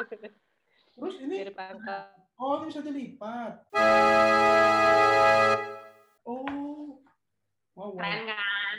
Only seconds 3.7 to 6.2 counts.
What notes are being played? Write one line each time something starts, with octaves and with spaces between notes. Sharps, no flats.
A2 G#4 E5 G#5